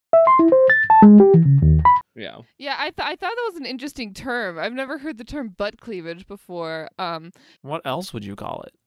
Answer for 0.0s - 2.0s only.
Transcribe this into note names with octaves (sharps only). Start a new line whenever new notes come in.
E5
C6
E4
C5
A6
A5
G#3
G4
E3
C#3
D#2
B5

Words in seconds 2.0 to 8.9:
yeah. Yeah, I, th- I thought that was an interesting term. I've never heard the term butt cleavage before. Um, What else would you call it?